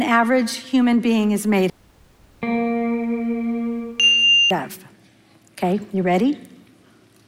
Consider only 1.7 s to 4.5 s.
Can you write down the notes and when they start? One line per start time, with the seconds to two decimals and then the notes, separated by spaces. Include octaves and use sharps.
2.43 A#3
4.00 F7